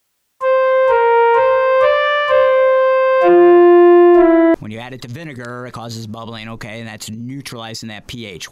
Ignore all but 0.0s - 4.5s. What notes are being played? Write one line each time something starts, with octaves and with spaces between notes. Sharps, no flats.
C5
A#4
C5
D5
C5
F4
E4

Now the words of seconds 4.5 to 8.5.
When you add it to vinegar, it causes bubbling. Okay, and that's neutralizing that pH.